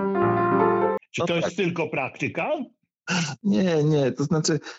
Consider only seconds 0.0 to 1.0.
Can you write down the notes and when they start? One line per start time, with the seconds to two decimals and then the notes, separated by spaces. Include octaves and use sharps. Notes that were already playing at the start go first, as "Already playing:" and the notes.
Already playing: G3
0.15 F4
0.21 A#1
0.37 F4
0.51 G3
0.59 F4 A4
0.81 A4 C5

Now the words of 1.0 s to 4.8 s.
Czy no to tak. jest tylko praktyka? Nie, nie, to znaczy